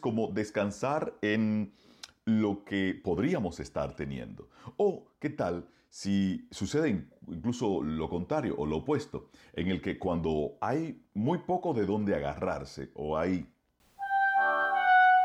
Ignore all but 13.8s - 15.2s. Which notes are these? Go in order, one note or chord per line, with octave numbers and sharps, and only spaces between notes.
G5
A3 D4 F#4 G5
F#5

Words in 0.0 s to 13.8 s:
como descansar en lo que podríamos estar teniendo. O qué tal si sucede incluso lo contrario o lo opuesto, en el que cuando hay muy poco de dónde agarrarse o hay